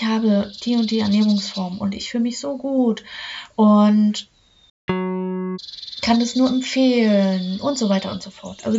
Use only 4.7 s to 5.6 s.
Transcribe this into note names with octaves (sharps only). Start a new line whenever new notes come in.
F#3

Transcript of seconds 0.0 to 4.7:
habe die und die Ernährungsform und ich fühle mich so gut und